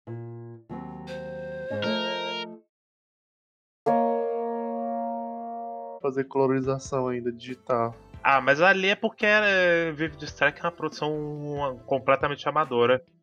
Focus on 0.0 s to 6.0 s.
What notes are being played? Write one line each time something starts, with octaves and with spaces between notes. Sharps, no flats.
A#2
D#2 F#3 C4
C5
G#2 C#4 D#5
F3 A3 A#4 D#5
A#3 A#4 C#5 D#5